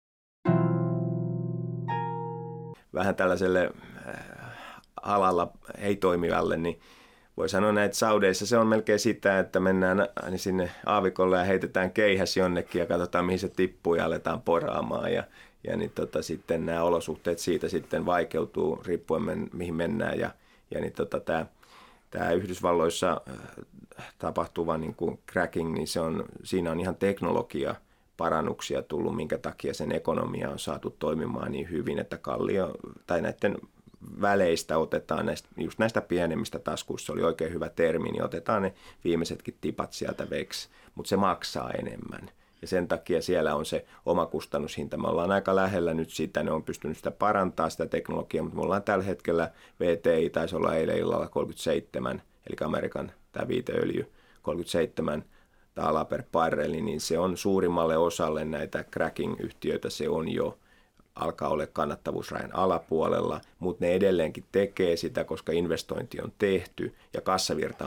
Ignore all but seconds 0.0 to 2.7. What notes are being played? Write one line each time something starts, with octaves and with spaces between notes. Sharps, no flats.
B2 E3 F#3 C4 E4 F4
A#4 G#5 A#5